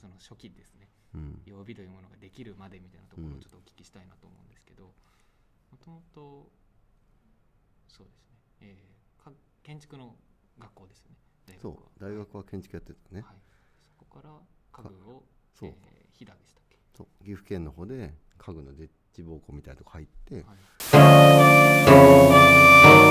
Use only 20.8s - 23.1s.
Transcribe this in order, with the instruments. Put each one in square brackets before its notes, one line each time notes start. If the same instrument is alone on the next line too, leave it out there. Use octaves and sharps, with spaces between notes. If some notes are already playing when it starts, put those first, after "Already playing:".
[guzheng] D3 F3 A3 C#4 [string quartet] D#5
[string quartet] D5
[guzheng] F2 C#3 E3 A3 [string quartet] C#5
[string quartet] D5
[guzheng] G2 D#3 F#3 A3